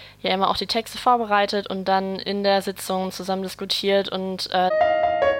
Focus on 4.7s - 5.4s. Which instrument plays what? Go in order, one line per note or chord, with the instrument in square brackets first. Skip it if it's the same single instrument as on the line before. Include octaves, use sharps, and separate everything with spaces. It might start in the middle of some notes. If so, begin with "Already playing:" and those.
Already playing: [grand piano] D#5
F5
F5
C#5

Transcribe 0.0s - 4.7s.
ja immer auch die Texte vorbereitet und dann in der Sitzung zusammen diskutiert und äh,